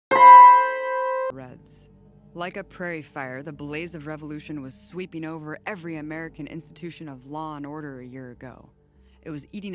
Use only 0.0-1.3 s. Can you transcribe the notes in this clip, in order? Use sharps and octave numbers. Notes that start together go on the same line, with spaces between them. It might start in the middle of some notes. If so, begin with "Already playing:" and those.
C5 B5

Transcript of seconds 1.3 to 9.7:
Reds. Like a prairie fire, the blaze of revolution was sweeping over every American institution of law and order a year ago. It was eating